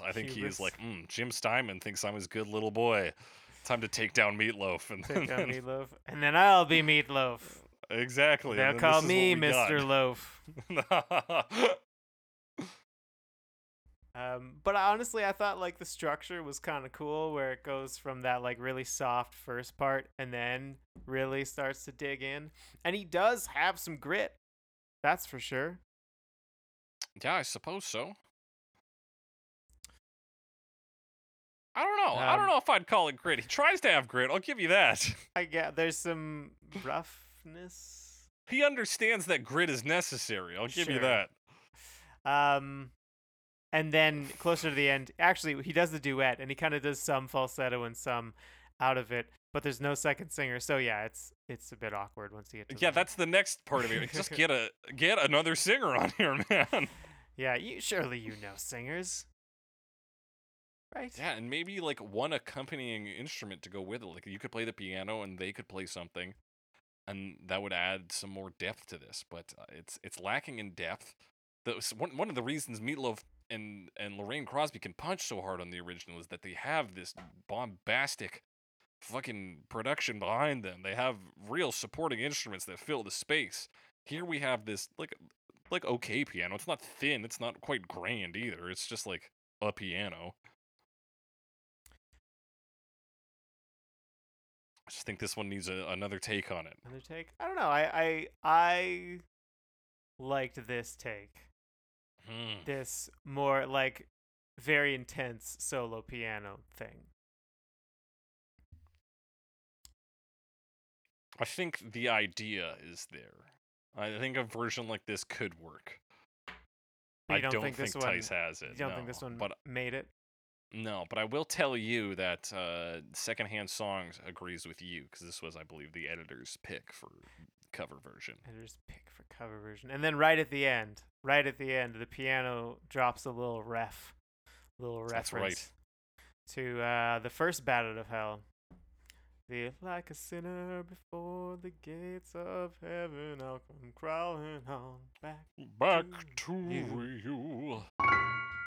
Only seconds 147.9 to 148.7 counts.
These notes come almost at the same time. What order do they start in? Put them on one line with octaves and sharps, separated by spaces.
C#6 C#7 F6 B6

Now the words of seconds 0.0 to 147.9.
I think he Hubris. is like, mm, Jim Steinman thinks I'm his good little boy. Time to take down Meatloaf and Take down then, Meatloaf, and then I'll be Meatloaf. exactly. They'll call me what we got. Mr. Loaf. Um, but honestly, I thought like the structure was kind of cool, where it goes from that like really soft first part and then really starts to dig in, and he does have some grit. That's for sure. Yeah, I suppose so. I don't know. I Um, don't know if I'd call it grit. He tries to have grit. I'll give you that. I get there's some roughness. He understands that grit is necessary. I'll give you that. Um, and then closer to the end, actually, he does the duet, and he kind of does some falsetto and some out of it, but there's no second singer. So yeah, it's it's a bit awkward once you get to Yeah, the- that's the next part of it. Just get a get another singer on here, man. Yeah. You surely you know singers, right? Yeah, and maybe like one accompanying instrument to go with it. Like you could play the piano and they could play something, and that would add some more depth to this. But uh, it's it's lacking in depth. The, one one of the reasons Meatloaf and and Lorraine Crosby can punch so hard on the original is that they have this bombastic fucking production behind them. They have real supporting instruments that fill the space. Here we have this like like okay piano. It's not thin. It's not quite grand either. It's just like a piano. I just think this one needs a, another take on it. Another take. I don't know. I I I liked this take. Hmm. This more like very intense solo piano thing. I think the idea is there. I think a version like this could work. I don't don't think think, this one- Tice has it. You don't think this one But made it? no, but I will tell you that uh, Secondhand Songs agrees with you because this was, I believe, the editor's pick for cover version. Editor's pick for cover version. And then right at the end, right at the end, the piano drops a little ref, little That's reference right. to uh, the first Bat Out of Hell. The like a sinner before the gates of heaven, I'll come crawling on back. Back to you. you.